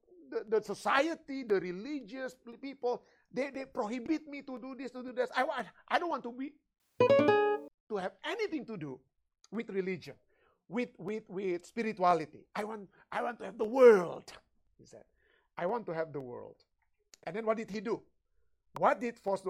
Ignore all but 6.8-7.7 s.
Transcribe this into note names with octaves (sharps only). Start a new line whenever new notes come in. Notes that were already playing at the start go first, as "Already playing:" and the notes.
B4
C#5
D4
G#4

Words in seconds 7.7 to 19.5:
to have anything to do with religion. With with with spirituality. I want I want to have the world. He said, I want to have the world. And then what did he do? What did Vos do?